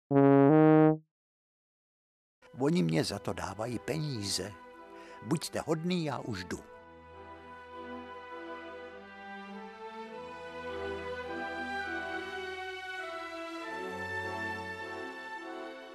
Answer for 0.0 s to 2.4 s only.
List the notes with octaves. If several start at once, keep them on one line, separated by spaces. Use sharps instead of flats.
C#3
D#3